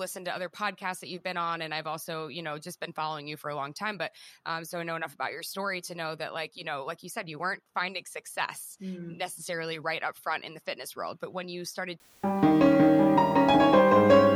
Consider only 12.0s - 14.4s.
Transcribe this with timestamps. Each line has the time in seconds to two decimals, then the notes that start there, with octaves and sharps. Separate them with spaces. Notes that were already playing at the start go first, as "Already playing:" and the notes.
12.23 G3
12.43 D#3
12.61 C#4
12.79 D#3
12.99 G3
13.16 D#3 A#5
13.35 C#4 A#5
13.48 G#5
13.54 D#3
13.60 C#5
13.73 G3 C5
13.91 G#2 C5
14.09 C#4 C#5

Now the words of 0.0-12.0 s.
listened to other podcasts that you've been on and i've also you know just been following you for a long time but um, so i know enough about your story to know that like you know like you said you weren't finding success mm. necessarily right up front in the fitness world but when you started